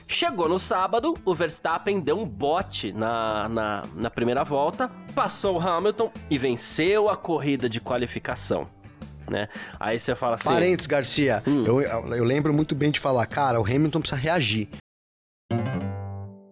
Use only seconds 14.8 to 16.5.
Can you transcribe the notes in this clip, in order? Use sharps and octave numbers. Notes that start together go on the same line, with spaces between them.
A#2
G#2
C3
F2
G2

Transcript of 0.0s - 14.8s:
Chegou no sábado, o Verstappen deu um bote na, na, na primeira volta, passou o Hamilton e venceu a corrida de qualificação né? Aí você fala assim. Parentes, Garcia, hum. eu, eu lembro muito bem de falar, cara, o Hamilton precisa reagir.